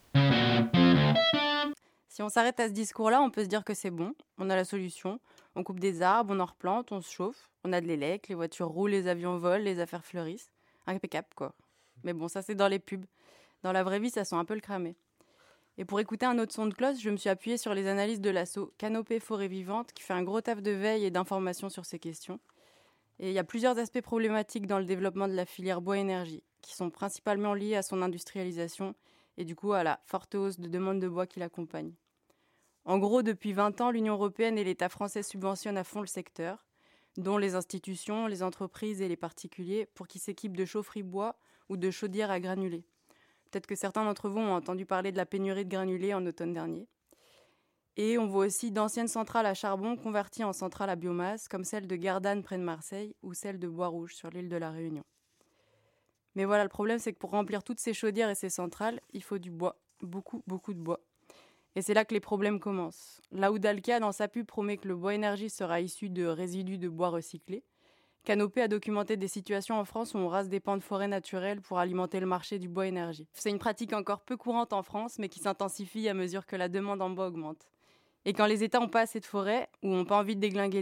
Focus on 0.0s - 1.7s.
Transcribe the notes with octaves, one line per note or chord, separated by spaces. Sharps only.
C#3
A#2 F#4
F3 C4
D2
E5
D4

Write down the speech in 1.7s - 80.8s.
Si on s'arrête à ce discours-là, on peut se dire que c'est bon, on a la solution. On coupe des arbres, on en replante, on se chauffe, on a de l'élec, les voitures roulent, les avions volent, les affaires fleurissent. Impeccable, quoi. Mais bon, ça c'est dans les pubs. Dans la vraie vie, ça sent un peu le cramé. Et pour écouter un autre son de cloche, je me suis appuyée sur les analyses de l'assaut Canopée Forêt Vivante, qui fait un gros taf de veille et d'information sur ces questions. Et il y a plusieurs aspects problématiques dans le développement de la filière bois-énergie, qui sont principalement liés à son industrialisation et du coup à la forte hausse de demande de bois qui l'accompagne. En gros, depuis 20 ans, l'Union européenne et l'État français subventionnent à fond le secteur, dont les institutions, les entreprises et les particuliers, pour qu'ils s'équipent de chaufferies bois ou de chaudières à granulés. Peut-être que certains d'entre vous ont entendu parler de la pénurie de granulés en automne dernier. Et on voit aussi d'anciennes centrales à charbon converties en centrales à biomasse, comme celle de Gardanne près de Marseille ou celle de Bois-Rouge sur l'île de la Réunion. Mais voilà, le problème c'est que pour remplir toutes ces chaudières et ces centrales, il faut du bois, beaucoup, beaucoup de bois. Et c'est là que les problèmes commencent. Là où Dalkia, dans sa pub, promet que le bois énergie sera issu de résidus de bois recyclés, Canopé a documenté des situations en France où on rase des pans de forêt naturelles pour alimenter le marché du bois énergie. C'est une pratique encore peu courante en France, mais qui s'intensifie à mesure que la demande en bois augmente. Et quand les États n'ont pas assez de forêt ou n'ont pas envie de déglinguer